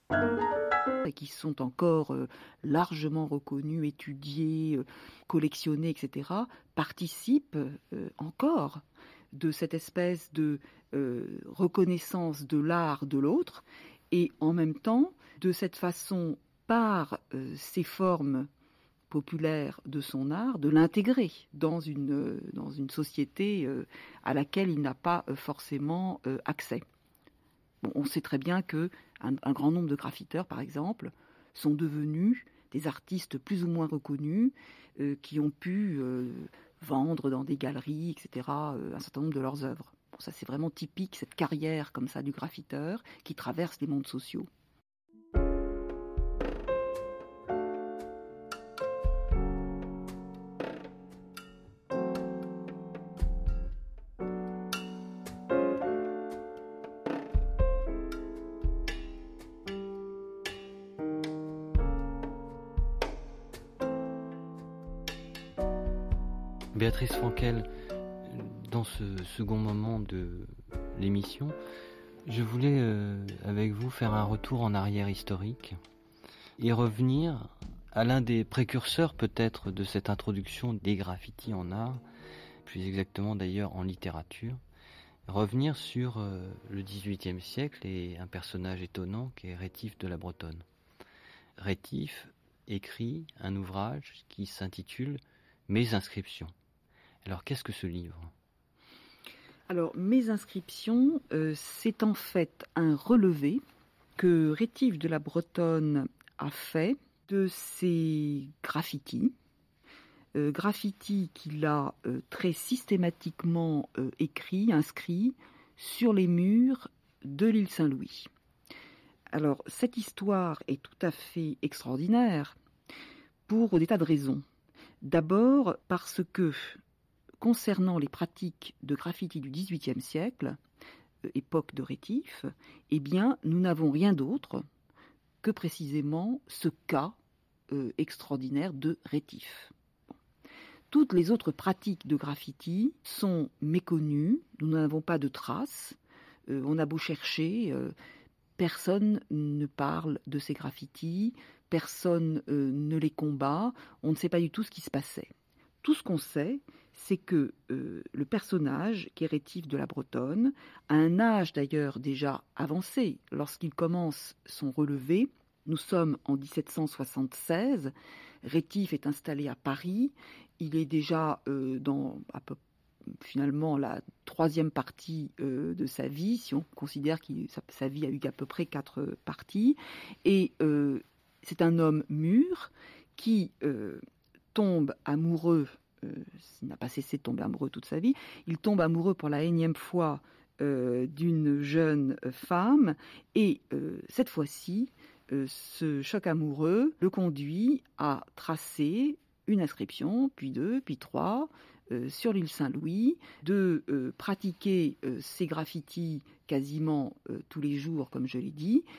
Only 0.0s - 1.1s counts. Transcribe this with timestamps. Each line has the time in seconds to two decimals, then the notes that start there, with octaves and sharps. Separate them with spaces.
0.10 G1 D#4 E5 F6 F#6 G#6
0.21 A#3
0.37 G#4 A5 A#5
0.51 A4 D5
0.71 F#5 G#5 E6 G#6 B6
0.86 C4